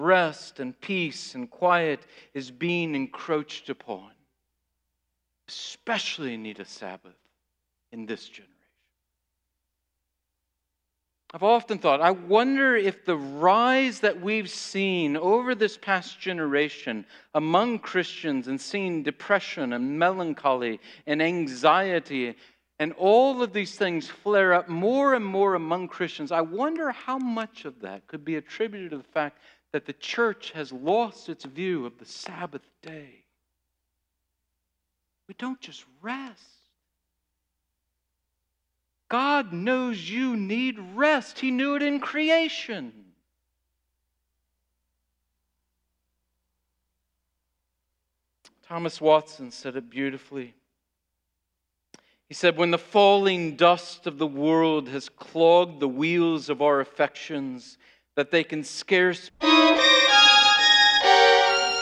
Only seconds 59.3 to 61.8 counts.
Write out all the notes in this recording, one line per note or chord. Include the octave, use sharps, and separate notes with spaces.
D#4 E4 C#5 D#6
C5 C#5 D6 A#6
G#5 D#6 F6 G#6
G#5 G#6 A#6
G4 A#4 C#5 F#5 G5
F6